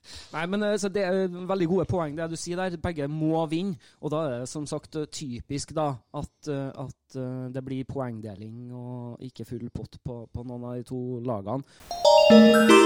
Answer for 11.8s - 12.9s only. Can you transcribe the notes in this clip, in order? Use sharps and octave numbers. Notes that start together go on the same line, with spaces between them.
F5
D5 D#5 G#5 A#5
F7
A3 A#4 D#5
E6 F#6 G6
E4 G4 A#5 C6 D6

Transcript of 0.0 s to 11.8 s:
Nei, men eh, Det er veldig gode poeng, det du sier der. Begge må vinne. Og da er det som sagt typisk da at, eh, at eh, det blir poengdeling og ikke full pott på, på noen av de to lagene.